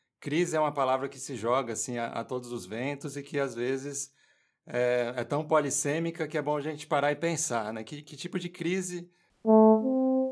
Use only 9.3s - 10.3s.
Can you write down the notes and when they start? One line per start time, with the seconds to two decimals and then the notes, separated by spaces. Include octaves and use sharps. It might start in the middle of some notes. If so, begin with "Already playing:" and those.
9.47 A3
9.83 C4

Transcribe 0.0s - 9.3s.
crise é uma palavra que se joga assim a, a todos os ventos e que às vezes é, é, tão polissêmica que é bom a gente parar e pensar, né? Que, que tipo de crise